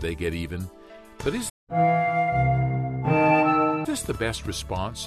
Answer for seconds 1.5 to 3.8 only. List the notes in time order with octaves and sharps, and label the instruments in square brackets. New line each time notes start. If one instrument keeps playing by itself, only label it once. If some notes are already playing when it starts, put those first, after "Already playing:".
[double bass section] E3 [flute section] F5
[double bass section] C2
[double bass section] D#3 [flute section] G5 A5
[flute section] E6